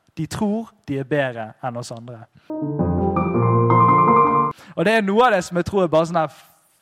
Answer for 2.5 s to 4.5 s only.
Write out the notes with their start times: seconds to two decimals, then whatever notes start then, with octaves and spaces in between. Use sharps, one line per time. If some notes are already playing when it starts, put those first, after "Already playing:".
Already playing: D#4
2.61 D3
2.79 F2
2.98 G3
3.16 F3 D6
3.34 A#2
3.42 C6
3.52 A#3
3.70 F3 C6
3.80 D6
3.88 D3 C6
3.98 D6
4.07 A#3 C6
4.16 D6
4.25 D3 C6
4.36 D6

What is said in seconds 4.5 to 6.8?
Og Det er noe av det som jeg tror er bare sånn her